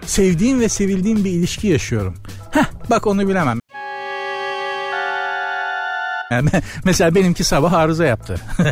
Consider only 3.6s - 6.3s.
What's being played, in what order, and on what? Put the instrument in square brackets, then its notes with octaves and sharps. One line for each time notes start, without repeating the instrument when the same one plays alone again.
[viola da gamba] G4 C#5 [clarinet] G#5
[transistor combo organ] F5 F#5 A5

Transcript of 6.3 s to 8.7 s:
Yani mesela benimki sabah arıza yaptı.